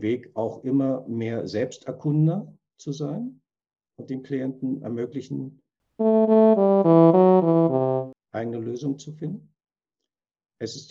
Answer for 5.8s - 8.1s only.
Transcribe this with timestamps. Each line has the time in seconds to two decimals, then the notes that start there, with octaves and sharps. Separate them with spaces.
6.00 A3
6.28 A3
6.57 G3
6.84 E3
7.14 F#3
7.42 E3
7.69 C3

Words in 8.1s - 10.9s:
eigene Lösungen zu finden. Es ist